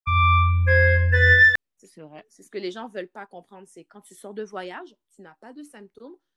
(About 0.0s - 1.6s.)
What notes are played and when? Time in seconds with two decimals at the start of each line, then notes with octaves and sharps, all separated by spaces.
0.07 F2 D6
0.67 C5 G#6
1.12 B4 A6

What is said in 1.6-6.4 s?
C'est vrai. C'est ce que les gens veulent pas comprendre. C'est quand tu sors de voyage, tu n'as pas de symptômes,